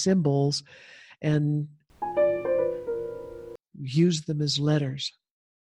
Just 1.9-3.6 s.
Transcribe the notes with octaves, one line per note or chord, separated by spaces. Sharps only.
G#5
D5
C5
B4
A#4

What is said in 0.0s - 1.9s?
symbols and